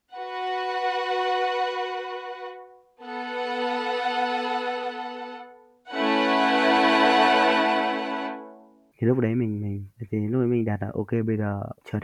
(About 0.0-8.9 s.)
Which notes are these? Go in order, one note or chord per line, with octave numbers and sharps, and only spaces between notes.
F#4 B4 F#5
B3 A4 F#5
A3 C#4 E4 B4 F#5